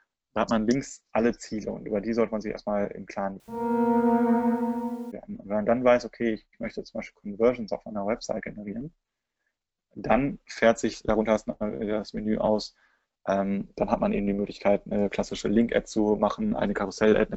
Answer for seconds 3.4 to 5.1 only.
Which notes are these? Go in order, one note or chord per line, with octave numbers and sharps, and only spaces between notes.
A#3 B3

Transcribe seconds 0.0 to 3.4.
da hat man links alle Ziele und über die sollte man sich erstmal im Klaren